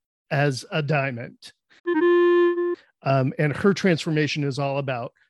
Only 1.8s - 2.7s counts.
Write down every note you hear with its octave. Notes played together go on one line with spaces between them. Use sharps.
F4
D#4
F4
F4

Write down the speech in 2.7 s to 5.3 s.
Um, and her transformation is all about